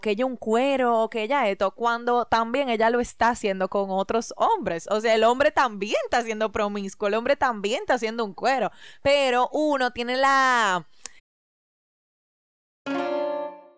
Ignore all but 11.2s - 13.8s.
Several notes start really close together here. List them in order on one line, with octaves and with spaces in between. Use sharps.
C#4 F#3 F4 D4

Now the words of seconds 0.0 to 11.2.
que ella un cuero o que ella esto, cuando también ella lo está haciendo con otros hombres. O sea, el hombre también está siendo promiscuo, el hombre también está haciendo un cuero, pero uno tiene la